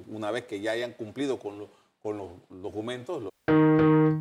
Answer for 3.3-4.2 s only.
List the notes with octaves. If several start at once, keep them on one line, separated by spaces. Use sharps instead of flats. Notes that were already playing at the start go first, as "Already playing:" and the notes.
D#3
D#3